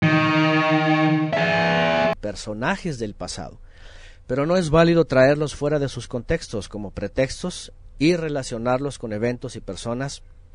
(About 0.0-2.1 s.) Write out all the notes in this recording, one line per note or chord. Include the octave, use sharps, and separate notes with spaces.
D#3
G#4 E5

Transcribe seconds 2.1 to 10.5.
personajes del pasado, pero no es válido traerlos fuera de sus contextos como pretextos y relacionarlos con eventos y personas